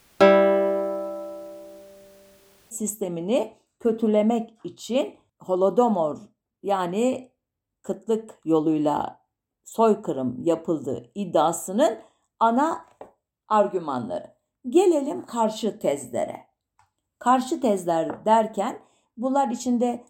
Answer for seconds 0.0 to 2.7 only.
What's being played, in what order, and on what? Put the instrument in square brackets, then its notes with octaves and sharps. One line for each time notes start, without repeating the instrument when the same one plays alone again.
[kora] G3 E4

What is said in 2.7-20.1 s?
sistemini kötülemek için Holodomor yani kıtlık yoluyla soykırım yapıldığı iddiasının ana argümanları. Gelelim karşı tezlere. Karşı tezler derken bunlar içinde